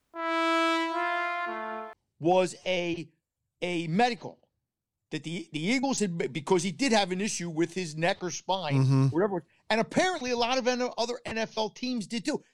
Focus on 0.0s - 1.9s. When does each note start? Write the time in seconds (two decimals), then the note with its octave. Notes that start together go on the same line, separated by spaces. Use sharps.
0.16 E4
0.92 F4
1.48 A3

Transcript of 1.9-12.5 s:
was a a medical. That the the Eagles had because he did have an issue with his neck or spine, Mhm. whatever. And apparently, a lot of other NFL teams did too.